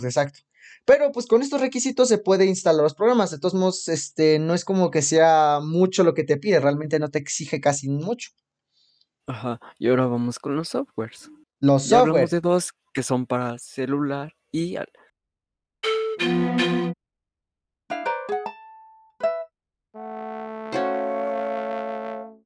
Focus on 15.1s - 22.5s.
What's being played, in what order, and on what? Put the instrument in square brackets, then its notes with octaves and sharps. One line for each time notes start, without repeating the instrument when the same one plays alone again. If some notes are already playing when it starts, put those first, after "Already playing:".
[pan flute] A4
[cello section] F3 B3 [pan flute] F4
[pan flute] F4
[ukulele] D4 E4 F5
B4 C5 D5 A#5
G#4 F#5
A5
B4 E5
[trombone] A3 [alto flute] F#5
[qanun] C#4 F#4 C5 [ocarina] C#5 [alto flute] F5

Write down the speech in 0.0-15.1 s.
exacto. Pero pues con estos requisitos se puede instalar los programas. De todos modos, este, no es como que sea mucho lo que te pide, realmente no te exige casi mucho. Ajá. Y ahora vamos con los softwares. Los Ya software, hablamos de dos que son para celular y